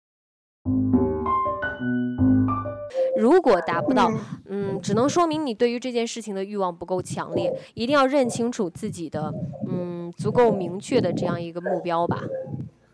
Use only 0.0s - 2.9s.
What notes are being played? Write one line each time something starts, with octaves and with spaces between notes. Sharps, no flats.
G#1
D#2
C6
D5
F#6
B2
G#1
D6
D5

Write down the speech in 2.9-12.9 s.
如果达不到，嗯，只能说明你对于这件事情的欲望不够强烈。一定要认清楚自己的，嗯，足够明确的这样一个目标吧。